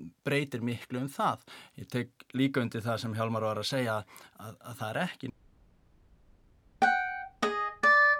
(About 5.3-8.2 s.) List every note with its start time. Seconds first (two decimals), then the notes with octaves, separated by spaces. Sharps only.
6.82 F#5 G5
7.42 G#4 D#5
7.83 D5 A6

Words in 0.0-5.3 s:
breytir miklu um það. Ég tek líka undir það sem Hjálmar var að segja að, að það er ekki